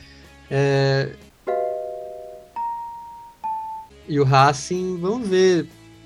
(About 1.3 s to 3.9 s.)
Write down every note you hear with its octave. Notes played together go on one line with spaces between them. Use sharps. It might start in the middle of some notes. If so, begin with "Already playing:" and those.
F#4 G4 B4 D#5 F5
A#5
A5